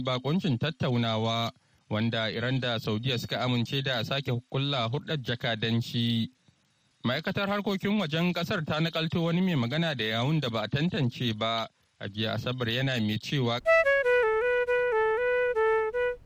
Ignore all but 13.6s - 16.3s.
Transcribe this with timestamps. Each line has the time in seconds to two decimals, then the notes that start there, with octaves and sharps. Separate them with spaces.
13.66 E5
13.85 C#5
14.04 B4
14.23 A4
14.42 B4
14.67 B4
14.92 A4
15.18 B4
15.55 A4
15.93 B4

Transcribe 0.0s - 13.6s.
bakuncin tattaunawa wanda Iran da Saudiya suka amince da sake kulla hurɗar jakadanci. Ma'aikatar harkokin wajen ƙasar ta nakalto wani mai magana da yawun da ba a tantance ba. A jiya asabar yana mai cewa